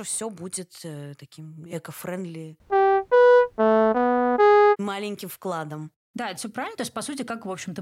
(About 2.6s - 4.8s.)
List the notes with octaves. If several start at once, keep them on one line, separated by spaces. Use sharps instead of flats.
G4
B4
A3
B3
G#4